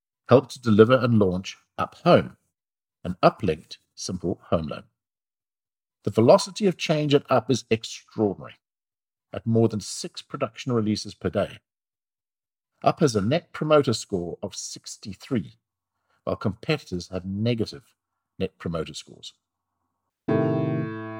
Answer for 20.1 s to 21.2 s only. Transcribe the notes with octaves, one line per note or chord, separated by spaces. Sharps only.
A2 C3 D#3 A3